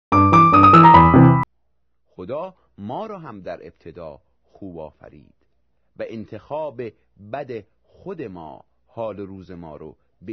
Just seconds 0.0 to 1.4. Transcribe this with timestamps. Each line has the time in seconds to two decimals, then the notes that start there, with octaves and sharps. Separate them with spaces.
0.12 G2 D6
0.32 E3 D6
0.52 G2 D#6
0.63 D#6
0.73 E3 E6
0.83 A#5
0.94 E2 B5
1.14 C3 E3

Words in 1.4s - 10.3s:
خدا ما را هم در ابتدا خوب آفرید و انتخاب بد خود ما حال روز ما رو به